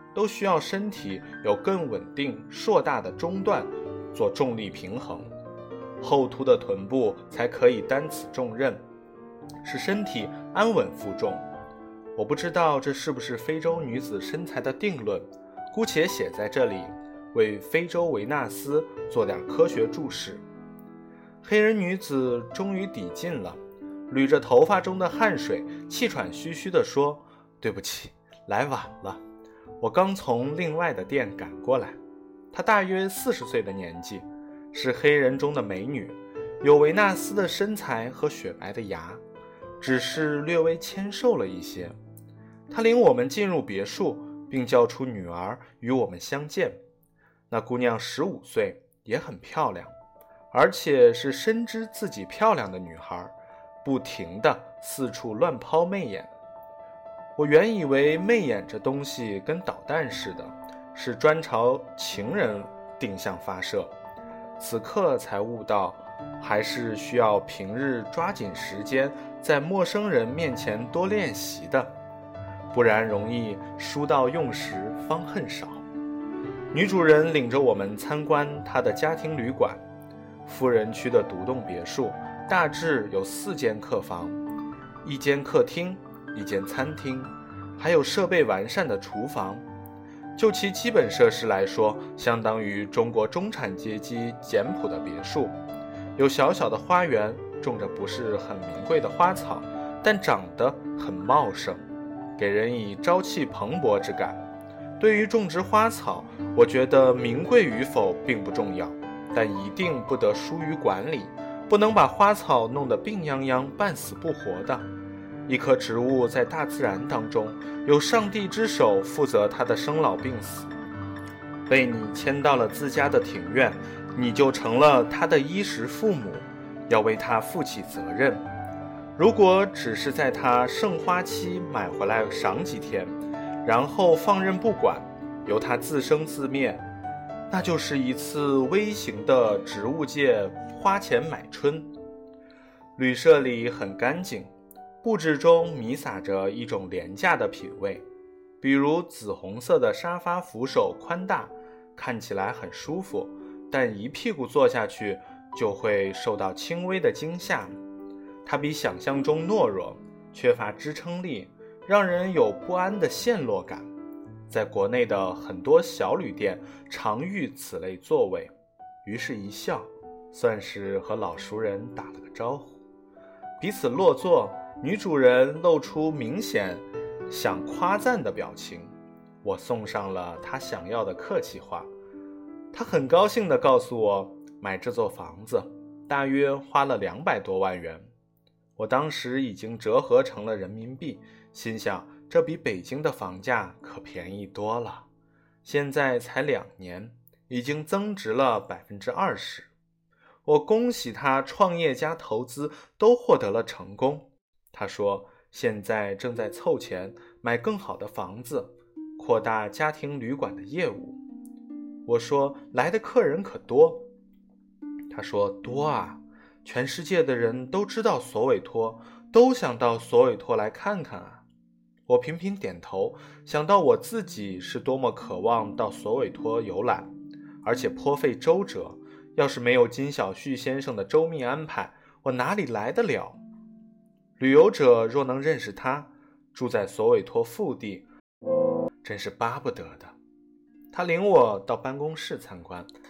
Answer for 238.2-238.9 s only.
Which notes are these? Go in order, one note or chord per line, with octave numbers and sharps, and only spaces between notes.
A2 E3 B3 C5